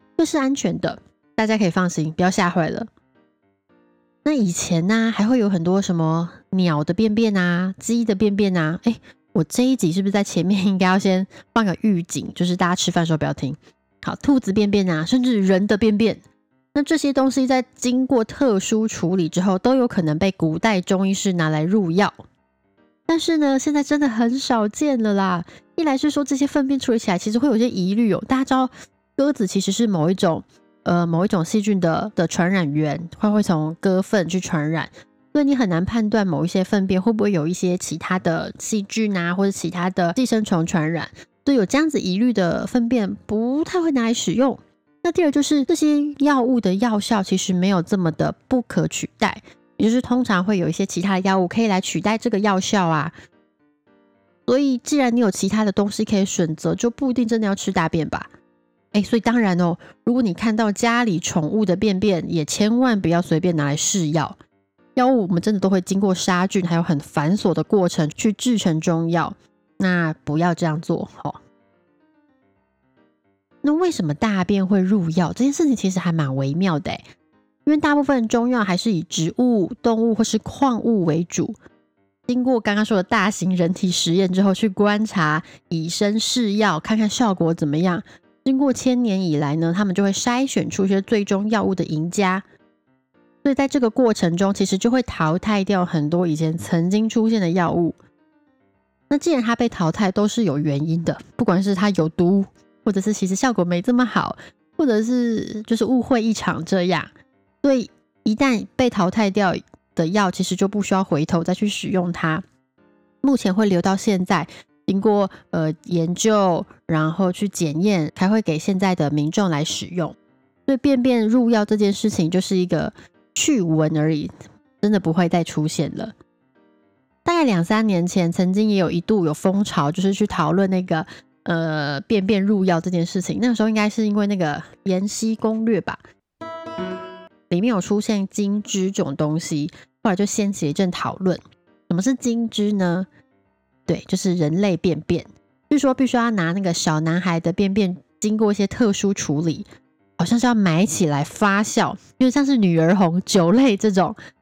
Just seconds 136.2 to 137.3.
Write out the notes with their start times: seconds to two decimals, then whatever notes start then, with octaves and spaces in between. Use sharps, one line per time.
136.41 E4
136.66 E4
136.78 F#3
136.91 E4